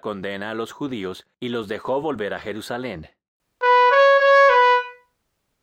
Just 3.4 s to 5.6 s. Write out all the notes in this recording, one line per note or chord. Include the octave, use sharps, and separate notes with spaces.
B4
C#5
C#5
B4